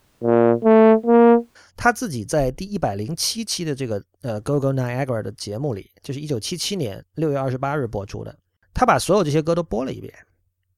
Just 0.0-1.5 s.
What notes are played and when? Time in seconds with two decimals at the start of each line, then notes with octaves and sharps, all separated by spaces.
0.24 A#2
0.64 A3
1.06 A#3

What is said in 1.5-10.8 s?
他自己在第一百零七期的这个呃 Go Go Niagara 的节目里，就是一九七七年六月二十八日播出的，他把所有这些歌都播了一遍。